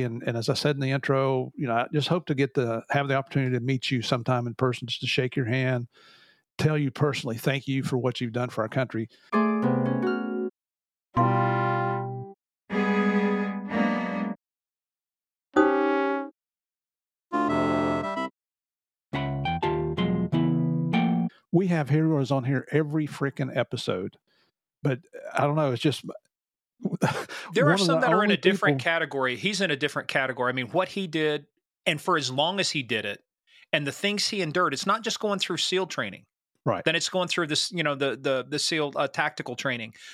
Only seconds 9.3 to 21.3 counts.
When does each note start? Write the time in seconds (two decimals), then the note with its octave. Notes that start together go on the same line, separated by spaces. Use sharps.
9.32 A3 G#4 D5 C6 D6
9.62 C3 B3
9.86 C#4
10.02 F#4 F6
11.17 B2 G3 E4 F4 F5 C6
12.71 G3 G#3 B3 G#4
13.71 F#3 G#3 A#3 B3 D4
15.56 C#4 D#4 G4 C5 D#6
17.32 D2 F4
17.49 F2 C3 E5
18.03 G3 E5
18.16 C2 E5 B5
19.13 C#2 C#4 E5 F#5 B5
19.45 E2 G5
19.63 D#2 F4 G4 A5
19.97 E2 B2 F3 F#3 G#3 C6
20.32 C#3 E3 B3 E4
20.93 F3 A3 A#3 F#5 G5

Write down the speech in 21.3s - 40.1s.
We have heroes on here every freaking episode, but I don't know. It's just there are some that are in a different people... category. He's in a different category. I mean, what he did, and for as long as he did it, and the things he endured. It's not just going through SEAL training. Right. Then it's going through this, you know, the the the SEAL uh, tactical training.